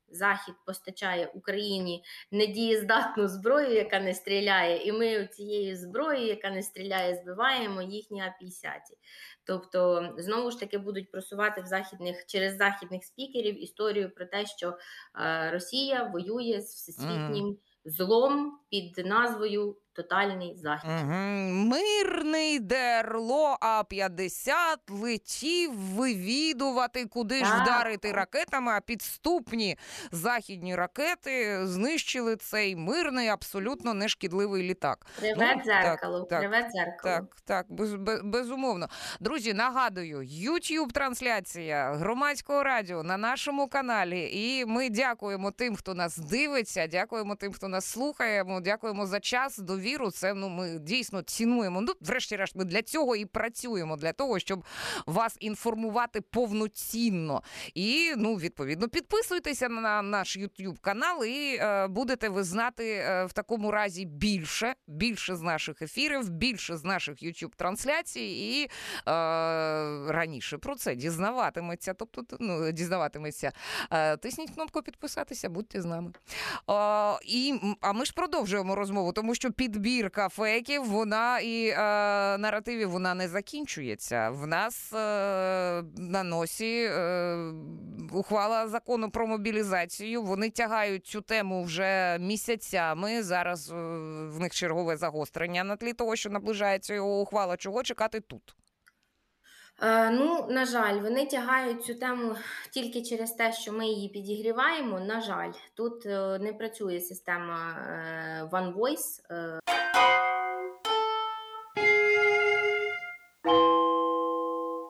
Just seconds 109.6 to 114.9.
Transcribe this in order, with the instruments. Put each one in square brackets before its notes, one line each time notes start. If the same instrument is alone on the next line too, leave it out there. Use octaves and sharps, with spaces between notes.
[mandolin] F4 A#5 C#6 G6
F#4 C5 B5 D#6
A4
[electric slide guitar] G#4 [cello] F5
[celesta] E4 B4 F5 G#5 C6 G7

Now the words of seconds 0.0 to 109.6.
Захід постачає Україні недієздатну зброю, яка не стріляє, і ми цією зброєю, яка не стріляє, збиваємо їхні А-50. Тобто, знову ж таки, будуть просувати в західних через західних спікерів історію про те, що е, Росія воює з всесвітнім злом під назвою тотальний захід. Угу. Мирний дерло А-50 летів вивідувати, куди ж вдарити ракетами, а підступні західні ракети знищили цей мирний, абсолютно нешкідливий літак. Привет ну, дзеркало, так, дзеркало. Так, так, без, без, безумовно. Друзі, нагадую, youtube трансляція громадського радіо на нашому каналі. І ми дякуємо тим, хто нас дивиться, дякуємо тим, хто нас слухає. Дякуємо за час. Довіру віру, це ну ми дійсно цінуємо. Ну, врешті-решт, ми для цього і працюємо, для того, щоб вас інформувати повноцінно. І ну, відповідно, підписуйтеся на наш YouTube канал, і е, будете ви знати е, в такому разі більше, більше з наших ефірів, більше з наших YouTube трансляцій, і е, раніше про це дізнаватиметься. Тобто, ну, дізнаватиметься. Е, тисніть кнопку підписатися, будьте з нами. Е, і, А ми ж продовжуємо розмову, тому що під підбірка фейків, вона і е, наративів вона не закінчується. В нас е, на носі е, ухвала закону про мобілізацію. Вони тягають цю тему вже місяцями. Зараз е, в них чергове загострення на тлі того, що наближається його ухвала. Чого чекати тут? Е, ну, на жаль, вони тягають цю тему тільки через те, що ми її підігріваємо. На жаль, тут е, не працює система е, One Voice,